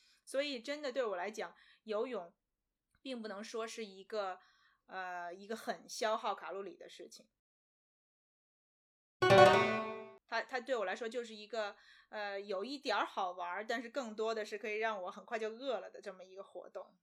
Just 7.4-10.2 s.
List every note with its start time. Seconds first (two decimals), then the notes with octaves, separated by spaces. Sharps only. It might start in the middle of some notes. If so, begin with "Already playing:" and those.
9.22 F#4
9.30 G3
9.38 F#4
9.46 D#4
9.53 A3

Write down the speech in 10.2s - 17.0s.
它它对我来说就是一个呃有一点儿好玩，但是更多的是可以让我很快就饿了的这么一个活动。